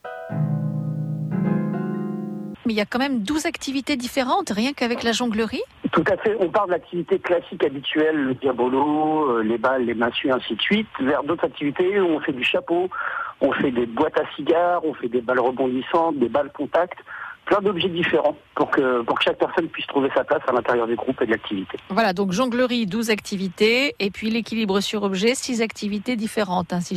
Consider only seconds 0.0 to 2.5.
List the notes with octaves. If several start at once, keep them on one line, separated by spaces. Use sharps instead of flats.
B4 D#5 E5 F#5 G6
B2 D3 D#3 G#3 C4
E1 F#3 G#3 E4
B3 D#4 F4 G#4 C5
F#4 C5 F5
A#6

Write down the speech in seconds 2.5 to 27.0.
Mais il y a quand même 12 activités différentes, rien qu'avec la jonglerie? Tout à fait. On part de l'activité classique habituelle, le diabolo, euh, les balles, les massues, ainsi de suite, vers d'autres activités où on fait du chapeau, on fait des boîtes à cigares, on fait des balles rebondissantes, des balles contact plein d'objets différents pour que, pour que chaque personne puisse trouver sa place à l'intérieur du groupe et de l'activité. Voilà, donc jonglerie, 12 activités, et puis l'équilibre sur objet, 6 activités différentes, hein, si